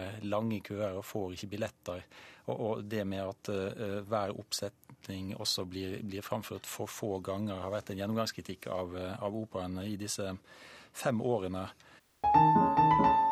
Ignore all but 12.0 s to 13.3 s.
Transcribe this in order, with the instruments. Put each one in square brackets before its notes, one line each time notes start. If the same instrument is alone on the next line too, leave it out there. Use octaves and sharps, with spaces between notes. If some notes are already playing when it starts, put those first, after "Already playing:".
[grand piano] G#5
D#3 A5
G#3 C#4
D#3 A5
B5
G#3 C#4
A5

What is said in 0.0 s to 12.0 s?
lange køer og får ikke billetter. Og, og det med at hver oppsetning også blir, blir framført for få ganger, har vært en gjennomgangskritikk av, av operaen i disse fem årene.